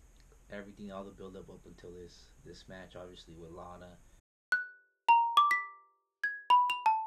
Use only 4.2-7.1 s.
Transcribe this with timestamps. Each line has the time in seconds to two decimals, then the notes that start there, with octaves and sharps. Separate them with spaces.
4.52 F#6
5.09 A#5
5.37 D6
5.51 B6
6.24 G#6
6.50 B5
6.70 F7
6.86 A5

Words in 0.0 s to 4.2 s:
everything, all the build up up until this this match, obviously with Lana,